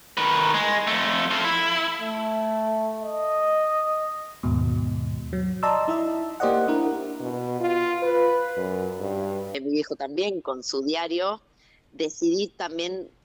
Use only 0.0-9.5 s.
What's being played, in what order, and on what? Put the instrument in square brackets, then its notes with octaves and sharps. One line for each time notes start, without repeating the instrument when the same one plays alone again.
[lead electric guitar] D#3 B4
G#3
F2 A3
F4 A4
E4
[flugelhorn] A3
D#5
[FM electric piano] D#2 G#2 B2
F#3
D5 D#5 A5 A#5 C6 E6
D#4 E4 D#5 E5
A#3 G4 C5 D5 D#5 F#5
D4 E4 A#4
[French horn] B2
F4
B4
F#2
G2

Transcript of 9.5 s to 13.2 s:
de mi viejo también con su diario, decidí también